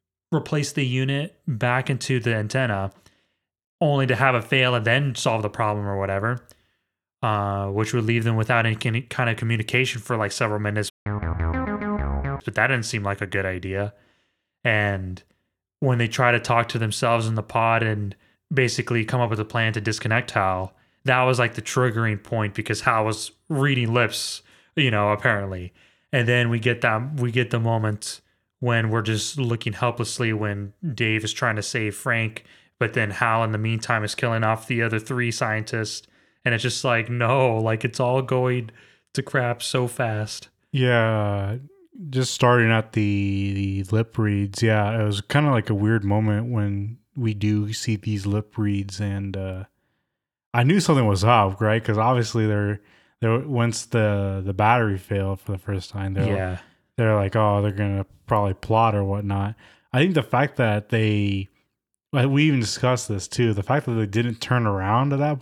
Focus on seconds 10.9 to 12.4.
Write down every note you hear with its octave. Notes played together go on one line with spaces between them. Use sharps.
G#2
E2
E2
C4
G#3
G#3
C#2
C#3